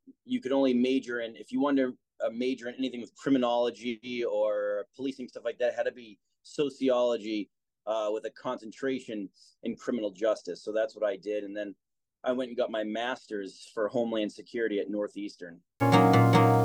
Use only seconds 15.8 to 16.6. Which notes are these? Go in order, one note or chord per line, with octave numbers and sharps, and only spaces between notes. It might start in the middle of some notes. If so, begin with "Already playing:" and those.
Already playing: A#2 C#4 C#5
F#3 A#3 D#4
A#2
F#3 A#3 D#4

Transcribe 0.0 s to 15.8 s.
you could only major in if you wanted to major in anything with criminology or policing stuff like that, had to be sociology uh, with a concentration in criminal justice. So that's what I did, and then I went and got my master's for Homeland Security at Northeastern.